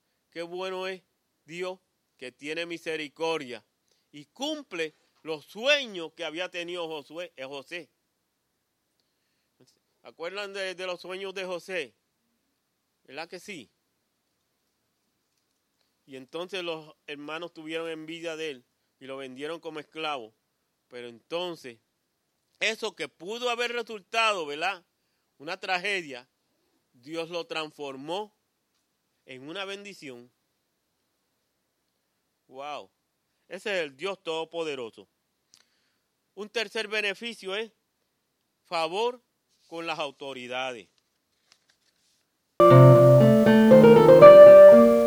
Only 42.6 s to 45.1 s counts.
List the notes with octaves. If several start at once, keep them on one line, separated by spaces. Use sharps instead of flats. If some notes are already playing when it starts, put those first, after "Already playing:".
Already playing: F3 D5
C3
C3
A3
A3
D#3 C5
A#4
F2 A4
C5
G3 D5
G3
A#3